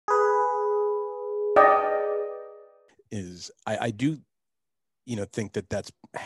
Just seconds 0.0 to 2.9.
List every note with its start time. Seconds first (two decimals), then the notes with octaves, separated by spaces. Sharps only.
0.08 G#4 B4
1.56 D5 D#5 G5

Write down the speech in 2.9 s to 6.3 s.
is I, I do, you know, think that that's,